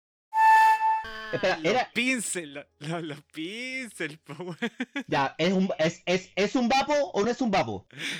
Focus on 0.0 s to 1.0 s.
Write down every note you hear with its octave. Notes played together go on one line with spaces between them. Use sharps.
A5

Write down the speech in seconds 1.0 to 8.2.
Espera, los era- pincel, los, los, los pincel, po. Ya, ¿es un, es, es, ¿es un vapo o no es un vapo?